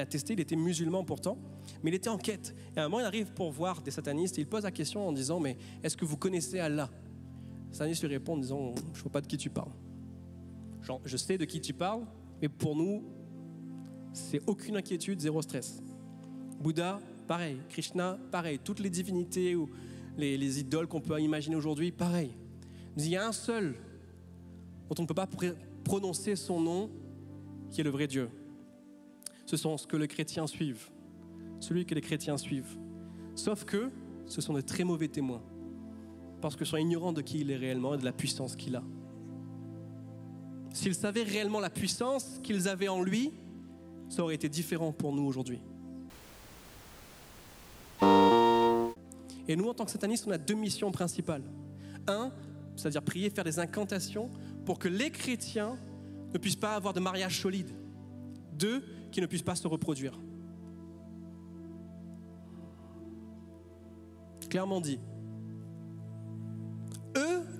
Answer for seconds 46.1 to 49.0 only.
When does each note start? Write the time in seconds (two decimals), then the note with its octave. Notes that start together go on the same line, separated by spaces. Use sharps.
48.01 G2 A#4
48.31 A#2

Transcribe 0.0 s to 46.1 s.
a, testé, il était musulman pourtant, mais il était en quête. Et à un moment, il arrive pour voir des satanistes et il pose la question en disant, mais est-ce que vous connaissez Allah? Les satanistes lui répondent en disant, je ne vois pas de qui tu parles. Genre, je sais de qui tu parles, mais pour nous, c'est aucune inquiétude, zéro stress. Bouddha, pareil. Krishna, pareil. Toutes les divinités ou les idoles qu'on peut imaginer aujourd'hui, pareil il y a un seul dont on ne peut pas prononcer son nom, qui est le vrai Dieu. Ce sont ce que les chrétiens suivent, celui que les chrétiens suivent. Sauf que ce sont de très mauvais témoins, parce qu'ils sont ignorants de qui il est réellement et de la puissance qu'il a. S'ils savaient réellement la puissance qu'ils avaient en lui, ça aurait été différent pour nous aujourd'hui.